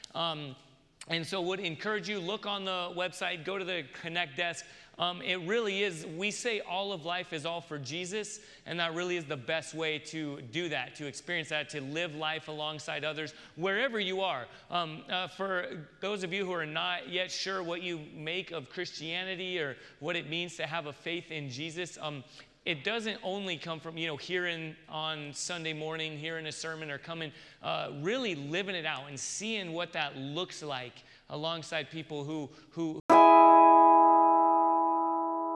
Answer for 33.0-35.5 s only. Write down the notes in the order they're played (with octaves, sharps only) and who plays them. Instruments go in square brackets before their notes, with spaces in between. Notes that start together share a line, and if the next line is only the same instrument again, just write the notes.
[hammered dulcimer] E4 G#4 D#5 G#5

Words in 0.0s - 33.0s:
Um, and so, would encourage you look on the website, go to the Connect desk. Um, it really is. We say all of life is all for Jesus, and that really is the best way to do that, to experience that, to live life alongside others wherever you are. Um, uh, for those of you who are not yet sure what you make of Christianity or what it means to have a faith in Jesus, um, it doesn't only come from you know hearing on sunday morning hearing a sermon or coming uh, really living it out and seeing what that looks like alongside people who, who,